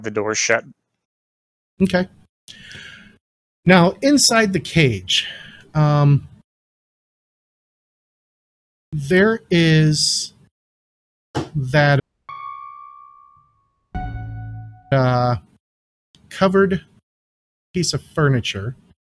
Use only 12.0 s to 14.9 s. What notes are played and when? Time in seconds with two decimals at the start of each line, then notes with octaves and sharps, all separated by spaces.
12.29 C#6 D6
13.95 A1 F#5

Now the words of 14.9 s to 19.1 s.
uh, covered piece of furniture.